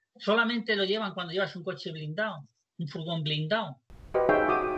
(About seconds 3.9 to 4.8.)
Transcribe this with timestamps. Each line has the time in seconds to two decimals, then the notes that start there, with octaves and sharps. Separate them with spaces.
4.14 F#4 G4 B4 C5 D#5
4.29 D#4 G#4 C#5 E5 F5 G5
4.48 F#4 D6 D#6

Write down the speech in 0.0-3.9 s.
Solamente lo llevan cuando llevas un coche blindado, un furgón blindado.